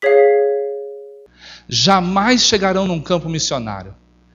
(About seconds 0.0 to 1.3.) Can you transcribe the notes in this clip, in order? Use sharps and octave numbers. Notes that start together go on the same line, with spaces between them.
G#4 C#5 F5 B6